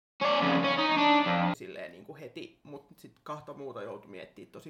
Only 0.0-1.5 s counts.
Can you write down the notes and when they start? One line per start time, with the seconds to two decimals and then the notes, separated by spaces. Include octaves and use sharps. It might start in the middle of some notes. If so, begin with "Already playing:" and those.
0.21 C#4 D5
0.41 F2 C#3
0.64 C#4
0.79 D#4
0.98 D4
1.27 F2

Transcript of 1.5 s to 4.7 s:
silleen niin kuin heti, mutta sitten kahta muuta joutui miettimään tosi